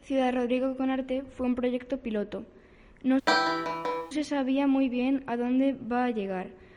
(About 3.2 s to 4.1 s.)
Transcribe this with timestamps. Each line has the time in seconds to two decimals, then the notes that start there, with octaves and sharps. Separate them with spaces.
3.27 E3 E4 G4
3.46 E3
3.66 E3
3.85 E3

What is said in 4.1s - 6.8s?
se sabía muy bien a dónde va a llegar